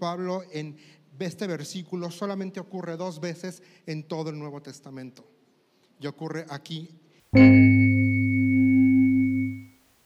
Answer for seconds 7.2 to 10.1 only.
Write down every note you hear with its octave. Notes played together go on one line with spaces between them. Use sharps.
G#2 C4 C#7